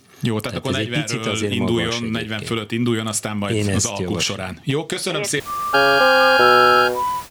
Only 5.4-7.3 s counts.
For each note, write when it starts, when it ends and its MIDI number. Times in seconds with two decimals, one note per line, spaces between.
5.46 6.36 86
5.74 5.96 49
5.74 6.87 80
5.74 6.87 89
5.74 6.87 91
6.00 6.34 60
6.39 6.96 47
6.39 6.80 88
6.94 7.17 83